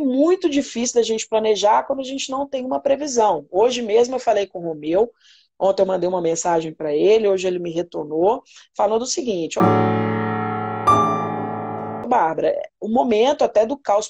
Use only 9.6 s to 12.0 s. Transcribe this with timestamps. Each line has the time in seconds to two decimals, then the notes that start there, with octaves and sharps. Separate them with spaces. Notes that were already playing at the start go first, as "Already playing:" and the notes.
Already playing: A#1 A2 F#3 D6
10.87 D6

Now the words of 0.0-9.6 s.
muito difícil da gente planejar quando a gente não tem uma previsão. Hoje mesmo eu falei com o Romeu, ontem eu mandei uma mensagem para ele, hoje ele me retornou, falando o seguinte: